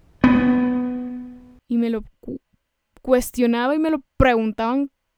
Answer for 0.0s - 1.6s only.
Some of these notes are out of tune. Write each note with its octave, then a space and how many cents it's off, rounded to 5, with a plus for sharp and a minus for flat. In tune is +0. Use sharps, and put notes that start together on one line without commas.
B3 +10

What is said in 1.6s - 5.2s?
Y me lo cuestionaba y me lo preguntaban